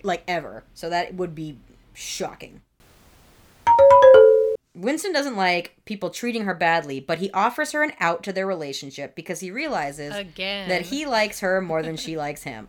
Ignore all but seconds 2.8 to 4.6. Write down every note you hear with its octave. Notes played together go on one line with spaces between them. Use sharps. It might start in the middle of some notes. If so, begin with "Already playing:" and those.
A#5
C#5
B5
C5
A4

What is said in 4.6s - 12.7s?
Winston doesn't like people treating her badly, but he offers her an out to their relationship because he realizes Again. that he likes her more than she likes him.